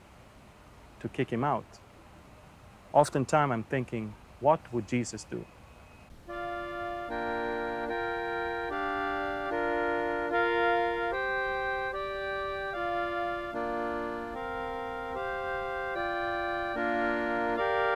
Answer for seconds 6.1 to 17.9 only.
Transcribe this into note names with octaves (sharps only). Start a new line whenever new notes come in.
F4 D5 F5
A#3 D4 F4 A#4 G5
F4 A#4 G5
D4 G4 D5 F5
D4 F4 A#4
F4 A#4 F5
G4 C5 G5
G4 D5 G5
F4 D5 F5
A#3 D4 F4 D5
C4 A#4 F5
G4 C5 F5
F4 D5 G5
A#3 D4 F4 A#4
G4 A#4 D5 F5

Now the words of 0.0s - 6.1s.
to kick him out? Oftentimes I'm thinking, what would Jesus do?